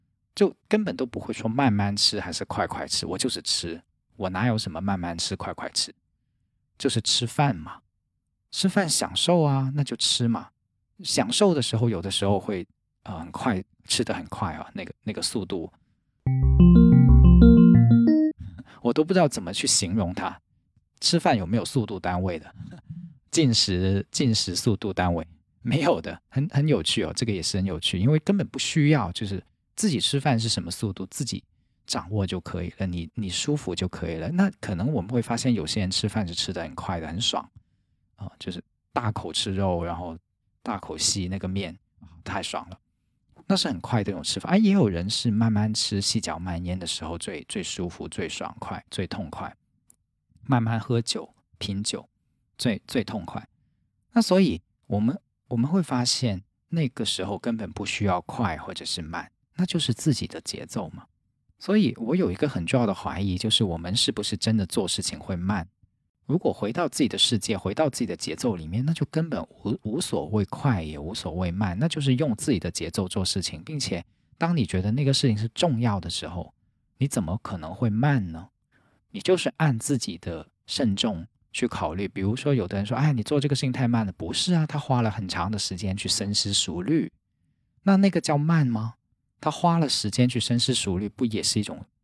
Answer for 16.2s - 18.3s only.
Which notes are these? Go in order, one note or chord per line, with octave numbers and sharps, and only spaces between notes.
C3
C2
F3
A#3
C3
C2
F3
A#3
F3
A#2
A#3
D#4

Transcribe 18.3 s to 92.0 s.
我都不知道怎么去形容它。吃饭有没有速度单位的？进食进食速度单位没有的，很很有趣哦，这个也是很有趣，因为根本不需要，就是自己吃饭是什么速度自己。掌握就可以了，你你舒服就可以了。那可能我们会发现，有些人吃饭是吃的很快的，很爽啊，就是大口吃肉，然后大口吸那个面，太爽了。那是很快的一种吃法。哎，也有人是慢慢吃，细嚼慢咽的时候最最舒服、最爽快、最痛快。慢慢喝酒、品酒，最最痛快。那所以我们我们会发现，那个时候根本不需要快或者是慢，那就是自己的节奏嘛。所以我有一个很重要的怀疑，就是我们是不是真的做事情会慢？如果回到自己的世界，回到自己的节奏里面，那就根本无无所谓快，也无所谓慢，那就是用自己的节奏做事情，并且当你觉得那个事情是重要的时候，你怎么可能会慢呢？你就是按自己的慎重去考虑。比如说，有的人说：“哎，你做这个事情太慢了。”不是啊，他花了很长的时间去深思熟虑，那那个叫慢吗？他花了时间去深思熟虑，不也是一种